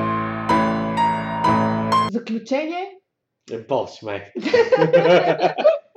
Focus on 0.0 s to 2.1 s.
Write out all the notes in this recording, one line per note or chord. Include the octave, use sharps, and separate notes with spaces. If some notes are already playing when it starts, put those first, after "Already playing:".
Already playing: A1 A2 E3 C6
A1 A2 E3 B5
A#5
A1 A2 E3 B5
C6